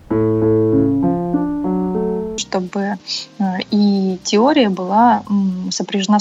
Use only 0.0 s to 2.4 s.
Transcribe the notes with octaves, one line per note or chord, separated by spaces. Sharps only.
A2
A2
C#3
F3
D4
F#3
A3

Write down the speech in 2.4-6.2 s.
чтобы и теория была сопряжена